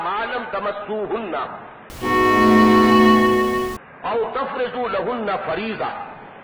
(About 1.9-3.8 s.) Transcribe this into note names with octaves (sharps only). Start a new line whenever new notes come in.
G#2 B2 A3 F#4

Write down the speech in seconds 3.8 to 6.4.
او تفرضوا لہن فریضہ۔